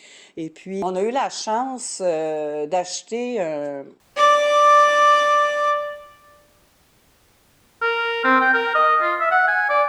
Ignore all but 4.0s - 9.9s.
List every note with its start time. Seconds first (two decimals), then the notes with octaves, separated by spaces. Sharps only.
4.17 D5 D6
7.82 A#4
8.24 C4
8.41 G5
8.54 A#4
8.75 D#5
9.02 F4
9.20 E5
9.31 F#5
9.48 G#5
9.69 D5